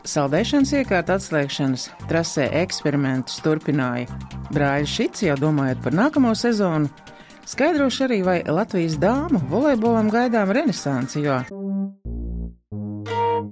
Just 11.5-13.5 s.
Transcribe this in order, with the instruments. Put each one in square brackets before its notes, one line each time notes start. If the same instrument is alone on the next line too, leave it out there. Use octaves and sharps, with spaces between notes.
[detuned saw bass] G3
A#1
G#2
[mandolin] A#3 E4 A#4